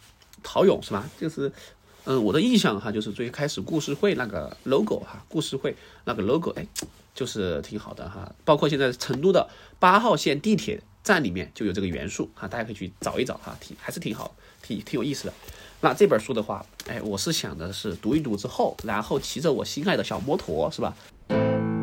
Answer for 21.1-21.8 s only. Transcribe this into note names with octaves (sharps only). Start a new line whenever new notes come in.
A2 E3 A3 C4